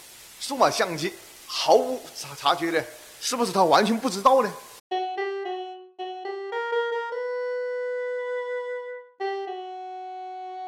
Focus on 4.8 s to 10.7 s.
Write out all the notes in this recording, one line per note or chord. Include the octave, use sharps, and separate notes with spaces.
F#4
G4
F#4
F#4
G4
A#4
A#4
A#4
B4
G4
F#4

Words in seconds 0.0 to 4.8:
数码相机毫无察察觉呢？是不是他完全不知道呢？